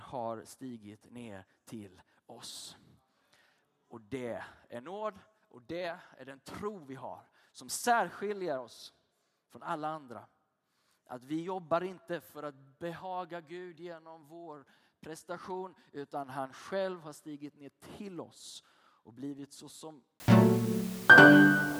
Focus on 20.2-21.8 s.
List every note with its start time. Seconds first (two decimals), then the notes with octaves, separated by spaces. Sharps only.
20.28 A#2 F#3 A3
21.10 G6
21.18 D3 G3 D4 F#6